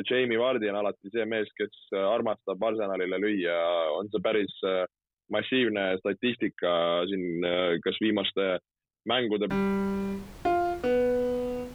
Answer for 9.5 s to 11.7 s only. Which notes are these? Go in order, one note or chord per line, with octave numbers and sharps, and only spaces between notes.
G3
F4
B3